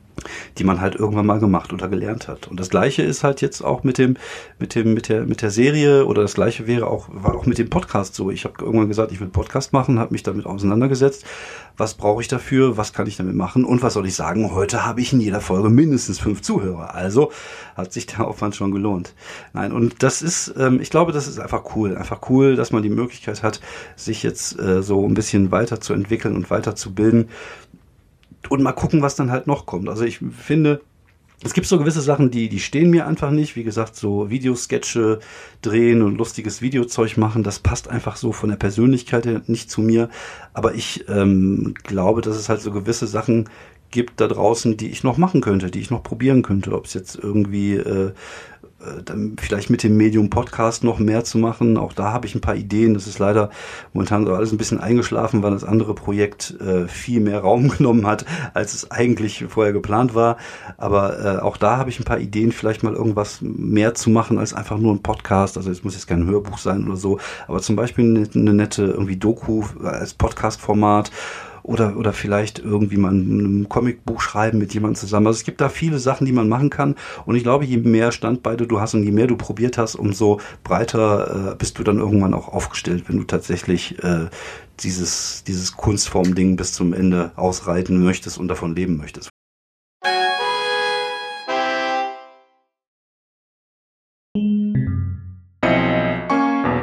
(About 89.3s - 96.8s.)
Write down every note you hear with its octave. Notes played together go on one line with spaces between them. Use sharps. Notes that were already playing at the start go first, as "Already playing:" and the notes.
F#4 C#5 G#5
G#4 B4
C4 E4 G4
G#3
C3
F#2
B1 F3 C4 E4 D#5 C#7
A#3 C#4 G#5 C#6
B1 E2 B2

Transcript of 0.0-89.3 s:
die man halt irgendwann mal gemacht oder gelernt hat. Und das gleiche ist halt jetzt auch mit dem, mit dem, mit der, mit der Serie oder das gleiche wäre auch, war auch mit dem Podcast so. Ich habe irgendwann gesagt, ich will Podcast machen, habe mich damit auseinandergesetzt. Was brauche ich dafür? Was kann ich damit machen? Und was soll ich sagen? Heute habe ich in jeder Folge mindestens fünf Zuhörer. Also hat sich der Aufwand schon gelohnt. Nein, und das ist, ähm, ich glaube, das ist einfach cool. Einfach cool, dass man die Möglichkeit hat, sich jetzt äh, so ein bisschen weiterzuentwickeln und weiterzubilden und mal gucken, was dann halt noch kommt. Also ich finde, es gibt so gewisse Sachen, die, die stehen mir einfach nicht. Wie gesagt, so Videosketche drehen und lustiges Videozeug machen, das passt einfach so von der Persönlichkeit her nicht zu mir. Aber ich ähm, glaube, dass es halt so gewisse Sachen gibt da draußen, die ich noch machen könnte, die ich noch probieren könnte. Ob es jetzt irgendwie äh, dann vielleicht mit dem Medium Podcast noch mehr zu machen. Auch da habe ich ein paar Ideen. Das ist leider momentan so alles ein bisschen eingeschlafen, weil das andere Projekt äh, viel mehr Raum genommen hat, als es eigentlich vorher geplant war. Aber äh, auch da habe ich ein paar Ideen, vielleicht mal irgendwas mehr zu machen als einfach nur ein Podcast. Also es muss jetzt kein Hörbuch sein oder so, aber zum Beispiel eine, eine nette irgendwie Doku als Podcast-Format oder, oder vielleicht irgendwie mal ein Comicbuch schreiben mit jemandem zusammen. Also es gibt da viele Sachen, die man machen kann. Und ich glaube, je mehr Standbeine du hast und je mehr du probiert hast, umso breiter äh, bist du dann irgendwann auch aufgestellt, wenn du tatsächlich äh, dieses, dieses Kunstform-Ding bis zum Ende ausreiten möchtest und davon leben möchtest.